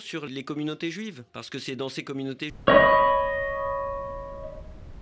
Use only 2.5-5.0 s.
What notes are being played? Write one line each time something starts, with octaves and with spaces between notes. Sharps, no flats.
C#5 D#5 B5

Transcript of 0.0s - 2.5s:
sur les communautés juives. Parce que c'est dans ces communautés